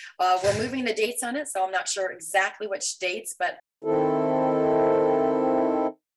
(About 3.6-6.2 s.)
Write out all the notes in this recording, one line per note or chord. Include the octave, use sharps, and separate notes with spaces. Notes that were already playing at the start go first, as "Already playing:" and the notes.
D#3 C4 E4 A4